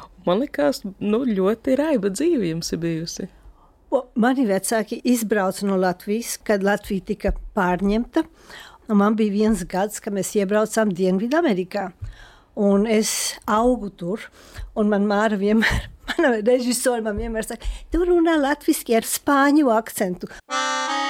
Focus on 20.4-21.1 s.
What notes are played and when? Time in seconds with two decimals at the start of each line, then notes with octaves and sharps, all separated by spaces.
20.51 C4 D4
20.88 C#4 D#4